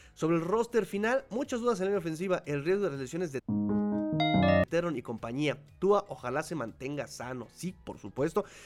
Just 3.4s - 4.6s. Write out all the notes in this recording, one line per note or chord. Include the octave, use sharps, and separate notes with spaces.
G#2
G#3
D#4
D#3
F5
F#2
D5
D#5